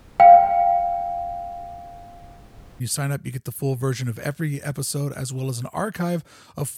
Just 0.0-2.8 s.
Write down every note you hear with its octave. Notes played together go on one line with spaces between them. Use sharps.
F5 G5